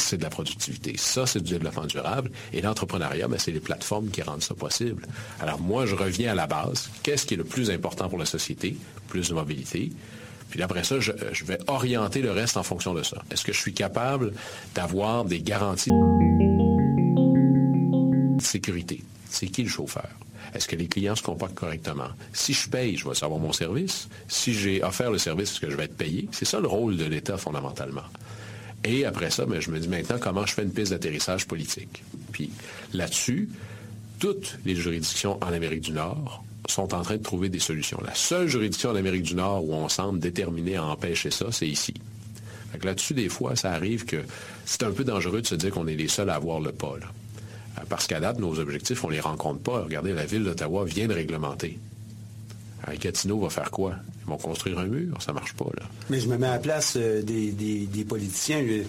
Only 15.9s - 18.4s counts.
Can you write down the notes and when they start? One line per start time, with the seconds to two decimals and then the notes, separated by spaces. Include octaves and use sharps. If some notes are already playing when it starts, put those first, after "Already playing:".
Already playing: F2 E3 G3 A#3 G#5
16.02 F2
16.21 E3
16.40 G3
16.59 A#3
16.78 C#3
16.98 F3
17.17 C4
17.35 C#3
17.55 C#3
17.74 F3
17.93 C4
18.12 C#3